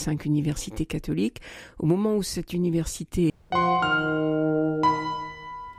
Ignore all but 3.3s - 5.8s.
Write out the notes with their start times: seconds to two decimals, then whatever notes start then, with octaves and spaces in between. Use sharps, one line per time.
3.52 F3 F#5 C6
3.82 D#3 F6
4.83 B5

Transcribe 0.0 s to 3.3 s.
cinq universités catholiques, au moment où cette université